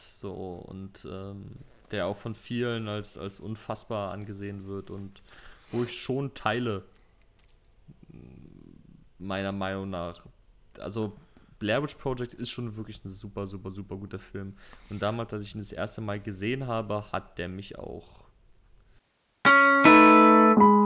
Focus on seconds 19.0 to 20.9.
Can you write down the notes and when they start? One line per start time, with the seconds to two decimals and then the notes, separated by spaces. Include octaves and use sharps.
19.46 C#4
19.85 A3 D#4 B4
20.57 G#3 B5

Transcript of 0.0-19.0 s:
So und ähm, der auch von vielen als, als unfassbar angesehen wird und wo ich schon teile, meiner Meinung nach. Also Blair Witch Project ist schon wirklich ein super, super, super guter Film. Und damals, als ich ihn das erste Mal gesehen habe, hat der mich auch